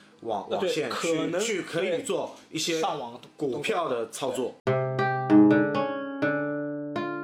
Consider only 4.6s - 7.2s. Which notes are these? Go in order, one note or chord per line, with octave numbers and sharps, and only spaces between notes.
C3
G4
G#2
D3
C#4
D3
F4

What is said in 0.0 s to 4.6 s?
网网线可能去去可以做一些上网股票的操作。